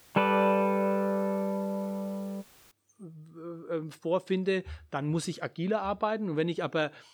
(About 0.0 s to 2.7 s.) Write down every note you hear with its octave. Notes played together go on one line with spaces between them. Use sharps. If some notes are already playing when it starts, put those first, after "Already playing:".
G3 A4 B4 D5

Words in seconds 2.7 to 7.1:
äh, ähm, vorfinde, dann muss ich agiler arbeiten. Und wenn ich aber